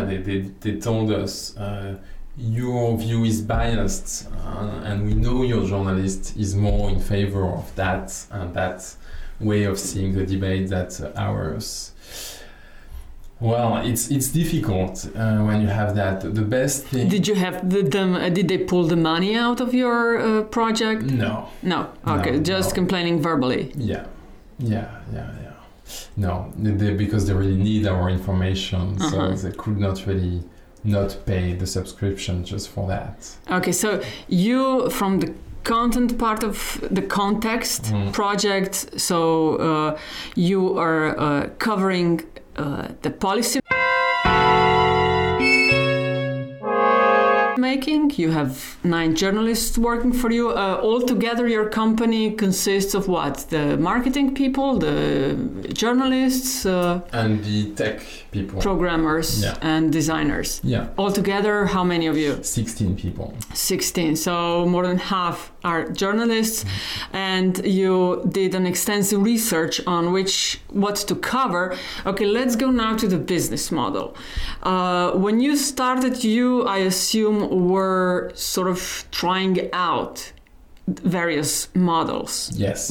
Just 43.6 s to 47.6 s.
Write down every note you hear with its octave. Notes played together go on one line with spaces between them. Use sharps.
C5 F5 B5
F1 D#2 A2 F#4 A4 B4
C4 C#7 E7
C3 C#5
G#3 A#3 G#4 C5 C#5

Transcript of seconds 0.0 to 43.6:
they, they, they told us uh, your view is biased uh, and we know your journalist is more in favor of that and that way of seeing the debate that uh, ours well it's it's difficult uh, when you have that the best thing Did you have the, them? Uh, did they pull the money out of your uh, project? no No. Okay, No, just no. complaining verbally. Yeah, yeah, yeah, yeah. No, they, because they really need our information, Uh-huh. so they could not really not pay the subscription just for that. Okay, so you from the content part of the Contexte Mm. project, so uh, you are uh, covering. Uh, the policy